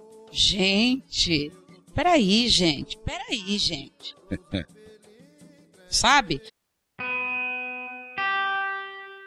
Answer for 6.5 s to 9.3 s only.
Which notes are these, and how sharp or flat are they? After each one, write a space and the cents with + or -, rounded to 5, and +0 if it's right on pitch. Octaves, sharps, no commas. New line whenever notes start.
B3 +25
G4 -5